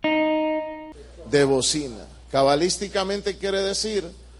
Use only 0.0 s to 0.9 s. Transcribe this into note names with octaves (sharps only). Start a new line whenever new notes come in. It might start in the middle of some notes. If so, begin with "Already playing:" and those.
D#4